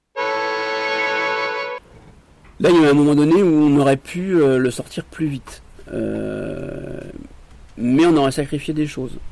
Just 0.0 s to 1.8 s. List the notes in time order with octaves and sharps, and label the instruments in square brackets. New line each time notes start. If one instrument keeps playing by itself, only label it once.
[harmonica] A4 B4 C#5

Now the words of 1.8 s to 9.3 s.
Là, il y a un moment donné où on aurait pu euh, le sortir plus vite. Euh, mais on aurait sacrifié des choses.